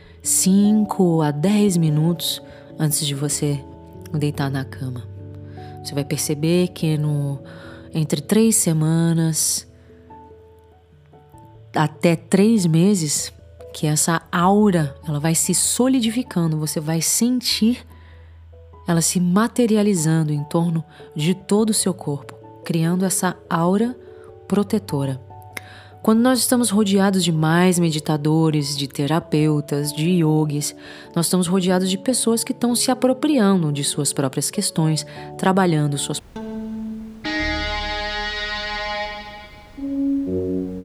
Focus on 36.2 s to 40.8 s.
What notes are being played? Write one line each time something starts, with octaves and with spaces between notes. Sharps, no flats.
A3
G#3 D#4
D1
C#4
F#2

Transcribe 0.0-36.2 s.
5 a 10 minutos antes de você deitar na cama. Você vai perceber que no entre três semanas até três meses que essa aura ela vai se solidificando, você vai sentir ela se materializando em torno de todo o seu corpo, criando essa aura protetora. Quando nós estamos rodeados de mais meditadores, de terapeutas, de yogis, nós estamos rodeados de pessoas que estão se apropriando de suas próprias questões, trabalhando suas